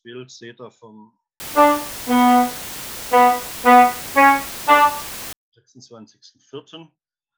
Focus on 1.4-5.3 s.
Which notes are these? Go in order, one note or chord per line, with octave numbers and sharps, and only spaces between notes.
D4
B3
B3
B3
C#4
D4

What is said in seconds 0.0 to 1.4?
Bild seht ihr vom